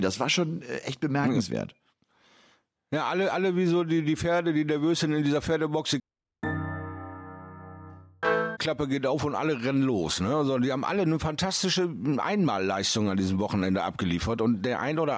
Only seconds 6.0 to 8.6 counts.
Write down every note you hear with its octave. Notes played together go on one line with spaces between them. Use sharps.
F#2 D#3 A6
E3 A3 G6